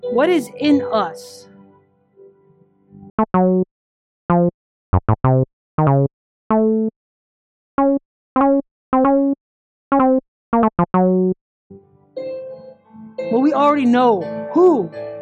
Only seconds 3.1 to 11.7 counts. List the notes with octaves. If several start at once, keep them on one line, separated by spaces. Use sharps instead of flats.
A3
F#3
F3
F#2
A2
C3
D#3
C#3
A3
C#4
C4
C#4
C4
C#4
C#4
C4
A#3
A3
F3
F#3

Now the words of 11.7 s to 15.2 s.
Well, we already know who